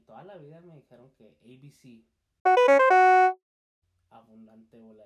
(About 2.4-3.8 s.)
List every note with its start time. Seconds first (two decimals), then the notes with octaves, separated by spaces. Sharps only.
2.45 F#4
2.57 B4
2.68 C#4
2.79 C5
2.90 F#4